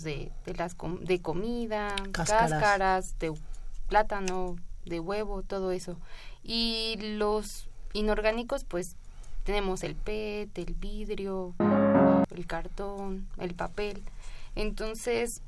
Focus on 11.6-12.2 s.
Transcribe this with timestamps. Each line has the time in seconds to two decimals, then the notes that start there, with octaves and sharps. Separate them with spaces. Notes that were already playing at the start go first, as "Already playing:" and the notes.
Already playing: A#1 G#2 F3 G#3
11.71 C#4
11.94 C#2 C#3 F#3